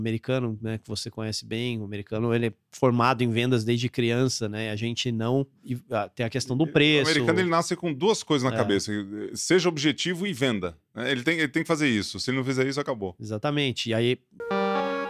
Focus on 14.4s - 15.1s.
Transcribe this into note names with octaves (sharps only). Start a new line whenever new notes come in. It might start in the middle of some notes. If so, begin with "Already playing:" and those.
Already playing: A#4
G3
C#4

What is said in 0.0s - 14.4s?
americano, né, que você conhece bem. O americano ele é formado em vendas desde criança, né? A gente não. E, ah, tem a questão do preço. O americano ele nasce com duas coisas na é. cabeça: seja objetivo e venda. Né? Ele tem, ele tem que fazer isso. Se ele não fizer isso, acabou. Exatamente. E aí